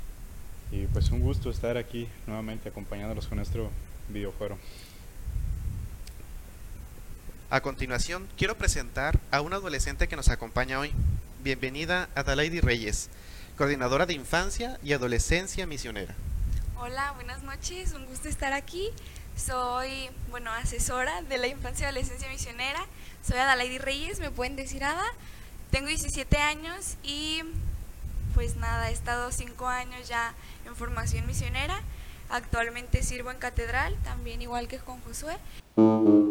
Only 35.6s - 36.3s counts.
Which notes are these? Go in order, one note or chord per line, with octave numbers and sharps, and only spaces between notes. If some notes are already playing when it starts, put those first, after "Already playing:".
A2
G#2